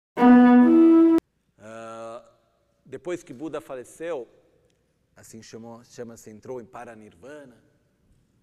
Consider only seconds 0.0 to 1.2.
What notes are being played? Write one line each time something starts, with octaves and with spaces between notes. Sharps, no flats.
B3
E4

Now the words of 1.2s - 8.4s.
Uh, depois que Buda faleceu, assim chama-se, entrou em Paranirvana.